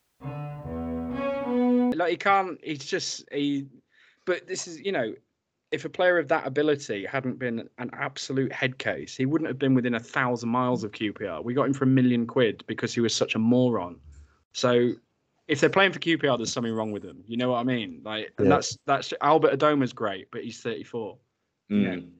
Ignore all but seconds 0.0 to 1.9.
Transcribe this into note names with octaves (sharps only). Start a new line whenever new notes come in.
D3
E2
C#4
B3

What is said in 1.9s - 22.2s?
Like he can't. He's just he. But this is, you know, if a player of that ability hadn't been an absolute head case, he wouldn't have been within a thousand miles of QPR. We got him for a million quid because he was such a moron. So. If they're playing for QPR, there's something wrong with them. You know what I mean? Like, Yeah. that's that's Albert Adomah's great, but he's 34. Mm.